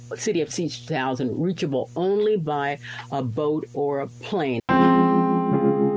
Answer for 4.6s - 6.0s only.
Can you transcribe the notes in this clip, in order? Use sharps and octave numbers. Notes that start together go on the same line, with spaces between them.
F3 G#3 C4 C#4 F4 G#4
C#3 G#3 C#4 F4 G#4